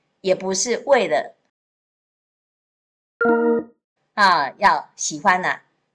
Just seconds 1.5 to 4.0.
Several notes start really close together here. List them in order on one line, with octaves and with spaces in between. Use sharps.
A#4 A#3 D#4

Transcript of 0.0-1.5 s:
也不是为了